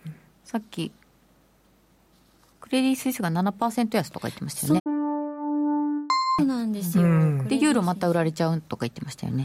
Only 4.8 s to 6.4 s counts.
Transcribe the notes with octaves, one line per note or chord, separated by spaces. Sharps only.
D4
C6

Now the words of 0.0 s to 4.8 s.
さっき、クレディ・スイスが7%安とか言ってましたよね。